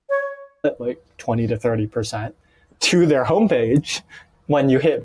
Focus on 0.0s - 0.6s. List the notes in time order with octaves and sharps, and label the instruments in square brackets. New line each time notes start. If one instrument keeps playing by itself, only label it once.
[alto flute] C#5